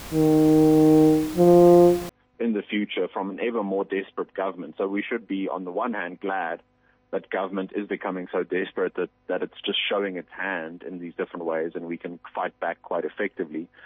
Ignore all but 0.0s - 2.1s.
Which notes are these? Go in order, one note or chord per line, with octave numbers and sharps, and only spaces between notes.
D#3
F3